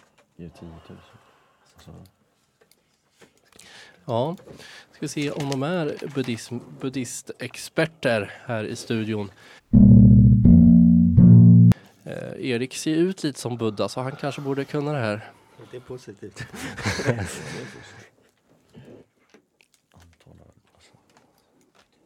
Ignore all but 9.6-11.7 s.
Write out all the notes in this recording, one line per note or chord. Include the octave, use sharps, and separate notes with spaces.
C2 A#2 G3 A#3
F2 F3 A#3
A#2 F3 A#3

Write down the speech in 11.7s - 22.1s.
Eh, Erik ser ut lite som Buddha så han kanske borde kunna det här. Det är positivt. antal alltså.